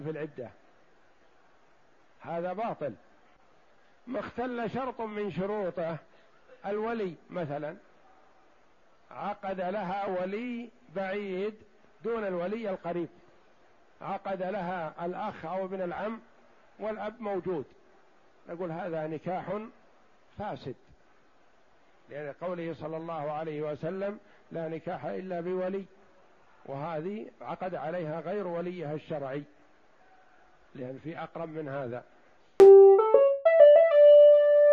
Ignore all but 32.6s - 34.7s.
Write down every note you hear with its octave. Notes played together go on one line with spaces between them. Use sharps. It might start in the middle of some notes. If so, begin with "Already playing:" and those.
Already playing: G4
A4
C#5
E5
D5
E5
D5